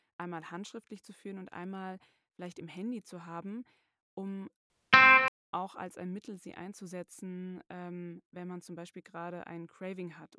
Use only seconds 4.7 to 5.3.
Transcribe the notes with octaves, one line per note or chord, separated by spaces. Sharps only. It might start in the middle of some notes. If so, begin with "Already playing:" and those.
C4